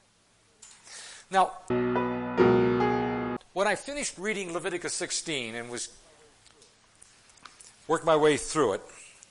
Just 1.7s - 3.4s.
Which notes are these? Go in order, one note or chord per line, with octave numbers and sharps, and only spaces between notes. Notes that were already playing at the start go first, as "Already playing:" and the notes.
Already playing: B1 B2 F#3 D#5
B4
C#2 B2 F#3 A#4
G#4